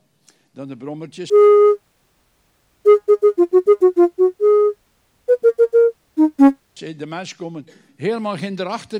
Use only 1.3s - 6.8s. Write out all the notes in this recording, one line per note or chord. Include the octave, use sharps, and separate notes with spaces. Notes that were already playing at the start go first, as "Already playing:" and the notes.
G#4
G#4
G#4
G#4
F4
F#4
G#4
F#4
F4
F#4
G#4
B4
A#4
A#4
A#4
D#4
C#4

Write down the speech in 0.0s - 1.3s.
Dan de brommertjes.